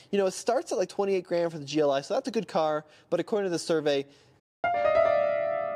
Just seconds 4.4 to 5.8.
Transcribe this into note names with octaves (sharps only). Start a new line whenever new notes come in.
F5
D5
D#5
E5
D5